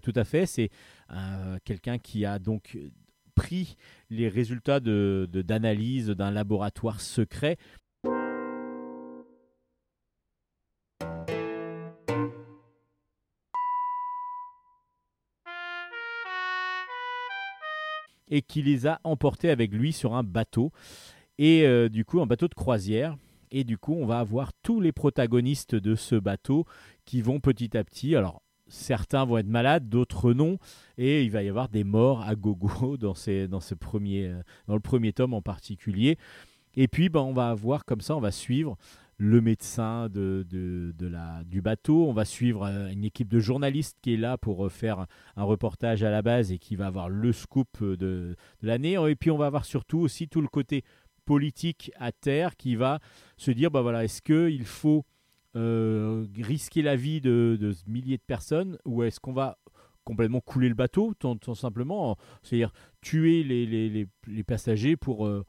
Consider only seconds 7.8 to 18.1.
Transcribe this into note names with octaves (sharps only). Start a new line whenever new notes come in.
B3 D#4 G4 A#4 C5
E2
E3 A3
A#2 B3 D4
B5
F4
A#4
F#4
B4
G5
D#5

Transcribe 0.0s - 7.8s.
tout à fait, c'est euh, quelqu'un qui a donc pris les résultats de- de- d'analyse d'un laboratoire secret